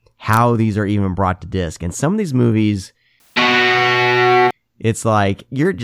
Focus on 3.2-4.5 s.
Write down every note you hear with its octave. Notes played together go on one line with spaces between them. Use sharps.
B2 F#4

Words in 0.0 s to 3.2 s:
how these are even brought to disc. And some of these movies,